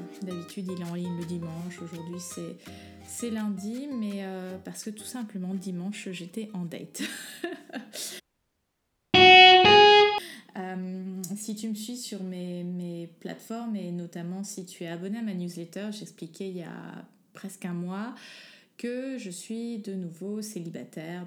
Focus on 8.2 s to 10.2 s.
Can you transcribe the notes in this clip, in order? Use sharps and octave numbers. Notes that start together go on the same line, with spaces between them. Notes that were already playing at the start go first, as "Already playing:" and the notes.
F#4
G#4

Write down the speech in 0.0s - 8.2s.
d'habitude, il est en ligne le dimanche. Aujourd'hui, c'est, lundi, mais euh, parce que tout simplement, dimanche, j'étais en date.